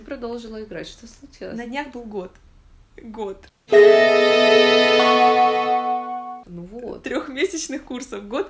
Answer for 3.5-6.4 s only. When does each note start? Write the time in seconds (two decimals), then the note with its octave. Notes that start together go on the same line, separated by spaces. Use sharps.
3.72 B3 G#4 A4 D#5 E5 A#6
4.99 F#5 C#6